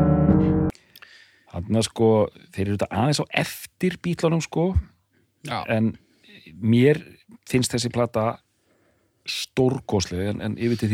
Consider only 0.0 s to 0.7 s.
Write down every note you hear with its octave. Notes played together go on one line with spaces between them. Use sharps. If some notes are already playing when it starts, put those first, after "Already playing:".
Already playing: D#2 D3 F#3
F#1 F#2 D#3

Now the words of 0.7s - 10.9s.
þannig að sko, þeir eru þetta aðeins á eftir bítlunum sko. Já, en mér finnst þessi plata stórkosleg en, en yfir til